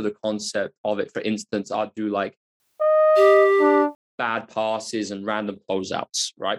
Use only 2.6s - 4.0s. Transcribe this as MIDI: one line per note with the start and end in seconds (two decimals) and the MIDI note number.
2.81 3.45 75
3.16 3.81 67
3.60 3.86 62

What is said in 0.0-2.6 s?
the concept of it. For instance, I'd do like